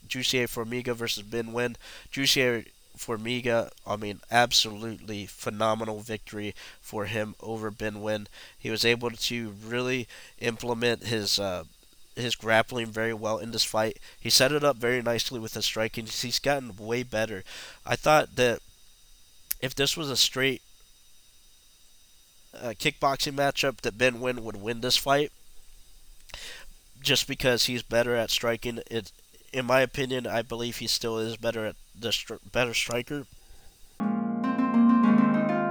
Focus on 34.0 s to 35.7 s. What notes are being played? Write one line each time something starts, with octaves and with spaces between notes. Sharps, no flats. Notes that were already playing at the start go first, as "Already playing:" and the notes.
Already playing: A#2 F3 G#3 C#4
C4
C4
A#3
C4
D#2 D#3 G#3 C#4
C4
D#4
F4